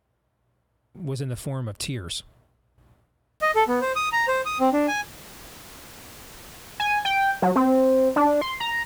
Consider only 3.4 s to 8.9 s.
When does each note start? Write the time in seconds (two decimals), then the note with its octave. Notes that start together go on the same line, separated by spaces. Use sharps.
3.42 D#5
3.55 A4
3.68 B3
3.81 C5
3.96 D#6
4.12 A#5
4.28 C5
4.45 D#6
4.60 C4
4.73 D4
4.88 G#5
6.80 G#5
7.05 G5
7.42 F#3
7.56 C4
8.16 D4
8.41 C6
8.60 A#5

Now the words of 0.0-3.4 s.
was in the form of tears.